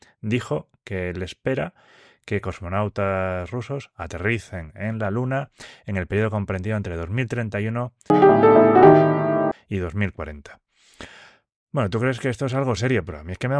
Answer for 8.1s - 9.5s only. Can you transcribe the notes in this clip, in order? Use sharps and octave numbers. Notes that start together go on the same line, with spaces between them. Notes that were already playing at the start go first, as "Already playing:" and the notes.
Already playing: B1 D3 G#4
G4
A2
A4
A2
F#4
D#3 G4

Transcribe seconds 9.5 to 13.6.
y 2040. Bueno, tú crees que esto es algo serio, pero a mí es que me da